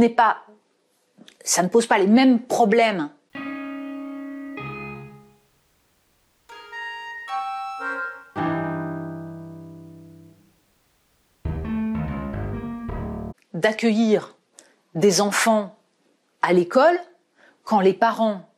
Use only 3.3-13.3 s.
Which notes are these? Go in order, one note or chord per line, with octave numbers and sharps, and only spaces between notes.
C#4 D#4
C#2 G#4
G#4 A#4
A#5
G5 C#6 E6
C#4 A#4 C5
G2 E3 D#4 G4
D#2
A3
D#2
C#2
G1
A#3
D1